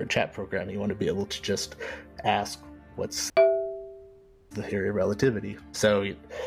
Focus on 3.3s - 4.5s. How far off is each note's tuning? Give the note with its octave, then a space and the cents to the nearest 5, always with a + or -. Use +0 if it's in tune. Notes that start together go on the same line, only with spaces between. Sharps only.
G4 -10 E5 +0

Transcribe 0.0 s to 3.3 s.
a chat program. You want to be able to just ask, "What's